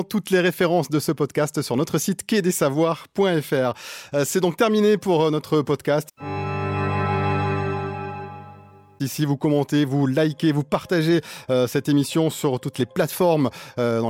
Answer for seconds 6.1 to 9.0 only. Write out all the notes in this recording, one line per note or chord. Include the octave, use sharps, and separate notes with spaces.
G2 D3 G#3 G4 G#5 E6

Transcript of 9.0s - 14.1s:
Ici, vous commentez, vous likez, vous partagez euh, cette émission sur toutes les plateformes dans